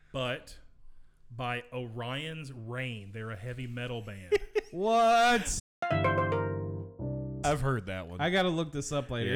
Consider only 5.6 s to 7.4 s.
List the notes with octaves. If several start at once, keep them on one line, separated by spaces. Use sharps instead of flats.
F5
G1 G2 E3 G3 E5
C5
C5
A#4
C2 C3 G3 D4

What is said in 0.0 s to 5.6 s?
but by Orion's Rain. They're a heavy metal band. what?